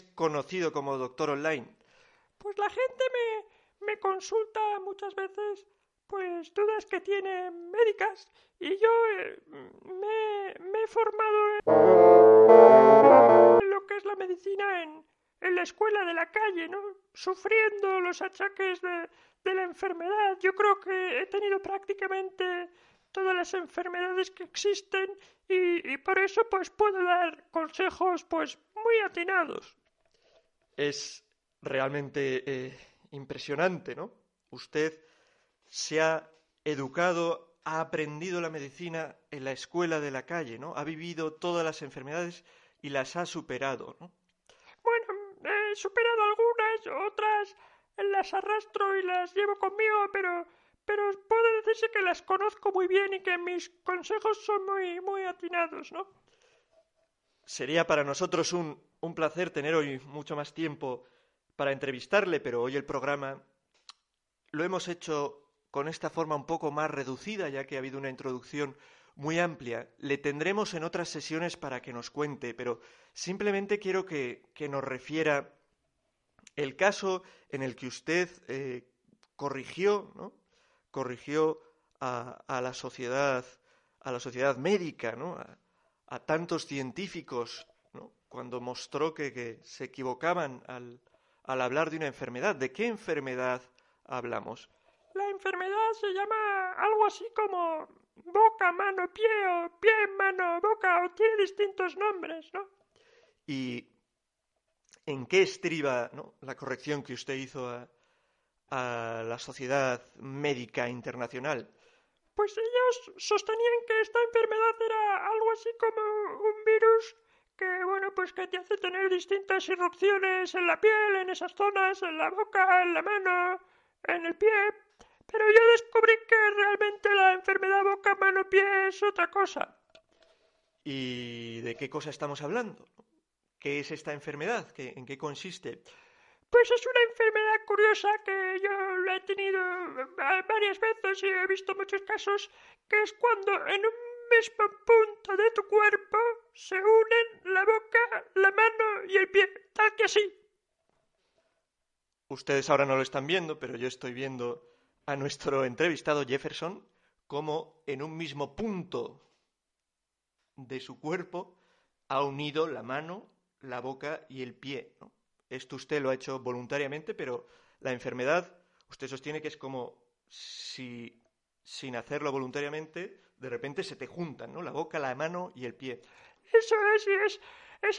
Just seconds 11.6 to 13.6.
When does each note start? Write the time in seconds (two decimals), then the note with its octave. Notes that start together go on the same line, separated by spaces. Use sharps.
11.68 A2 D#3
11.85 F#3
11.95 F3
12.48 A#2 A3
12.69 C3
12.88 C#3
13.02 A2 C#4
13.09 A#2 C4
13.21 A#3
13.29 A#2 A3